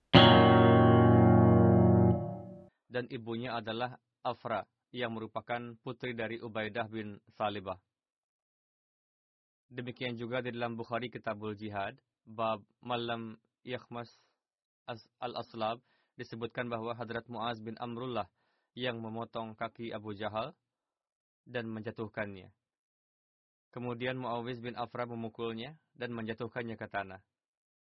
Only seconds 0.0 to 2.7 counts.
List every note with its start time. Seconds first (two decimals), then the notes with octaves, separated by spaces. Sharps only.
0.15 F#2 A#2 D#3 F3 F#3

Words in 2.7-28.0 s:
dan ibunya adalah Afra yang merupakan putri dari Ubaidah bin Salibah. Demikian juga di dalam Bukhari Kitabul Jihad, bab Malam Yakhmas al-Aslab, disebutkan bahwa Hadrat Muaz bin Amrullah yang memotong kaki Abu Jahal dan menjatuhkannya. Kemudian Muawiz bin Afra memukulnya dan menjatuhkannya ke tanah.